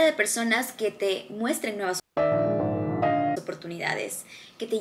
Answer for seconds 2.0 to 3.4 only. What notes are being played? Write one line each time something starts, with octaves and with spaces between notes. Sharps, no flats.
D#3 D5 E5
A#1
G#3
G#2
D#3
A#1
D3 D#5 F5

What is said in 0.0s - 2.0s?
de personas que te muestren nuevas